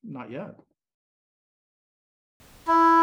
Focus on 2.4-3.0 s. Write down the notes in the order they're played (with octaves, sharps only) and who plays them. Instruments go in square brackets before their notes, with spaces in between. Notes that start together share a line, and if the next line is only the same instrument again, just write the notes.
[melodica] E4